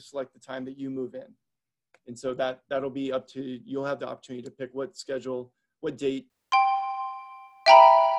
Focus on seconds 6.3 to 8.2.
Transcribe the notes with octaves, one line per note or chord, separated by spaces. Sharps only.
G5 C6
E5 G5 A#5 B5